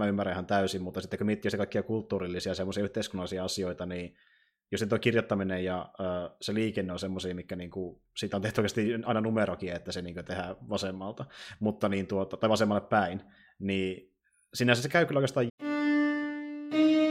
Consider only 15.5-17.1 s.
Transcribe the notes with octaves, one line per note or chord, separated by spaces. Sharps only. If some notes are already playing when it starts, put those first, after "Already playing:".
D4
D#4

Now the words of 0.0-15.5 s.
mä ymmärrän ihan täysin, mutta sitten kun miettii se kaikkia kulttuurillisia semmoisia yhteiskunnallisia asioita, niin jos tuo kirjoittaminen ja ö, se liikenne on semmoisia, mikä niinku, siitä on tehty oikeasti aina numerokin, että se niinku tehdään vasemmalta, mutta niin tuota, tai vasemmalle päin, niin sinänsä se käy kyllä oikeastaan